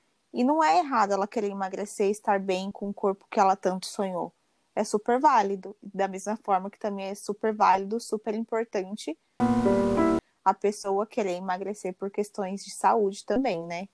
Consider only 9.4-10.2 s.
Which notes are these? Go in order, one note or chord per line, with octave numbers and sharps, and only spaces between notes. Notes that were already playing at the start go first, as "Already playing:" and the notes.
Already playing: A#2 B3
G3
E4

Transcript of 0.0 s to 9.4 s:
E não é errado ela querer emagrecer e estar bem com o corpo que ela tanto sonhou. É super válido. Da mesma forma que também é super válido, super importante